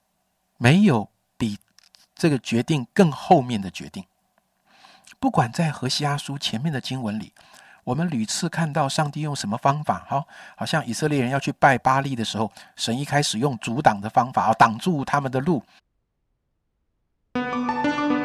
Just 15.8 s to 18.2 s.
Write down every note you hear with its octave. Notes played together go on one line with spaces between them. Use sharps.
B3
D6
A5
D4
D6
B3